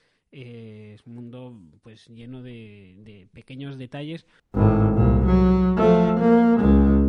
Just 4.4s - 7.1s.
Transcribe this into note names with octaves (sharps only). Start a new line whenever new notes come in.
G#1 A2
C2 A#2
F#3
F3 A3
A#3
C#2 G#3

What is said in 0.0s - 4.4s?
eh, es un mundo pues lleno de, pequeños detalles.